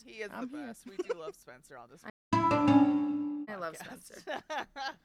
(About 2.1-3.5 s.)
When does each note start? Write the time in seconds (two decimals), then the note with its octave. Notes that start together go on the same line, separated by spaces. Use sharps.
2.33 E4
2.51 D4
2.68 C#4